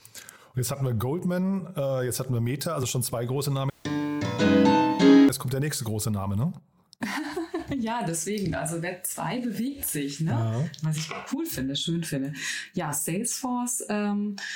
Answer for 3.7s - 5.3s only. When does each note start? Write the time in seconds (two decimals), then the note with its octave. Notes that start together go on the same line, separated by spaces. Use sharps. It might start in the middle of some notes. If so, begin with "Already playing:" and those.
3.85 D3
4.21 A#2 B4
4.38 F#2 F3 G#3 D#4 B4 E5
4.65 C3 D#4 A5
4.99 C4 C#4 D#4 E4 G#4 A#4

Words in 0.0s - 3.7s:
Und jetzt hatten wir Goldman, äh, jetzt hatten wir Meta, also schon zwei große Namen,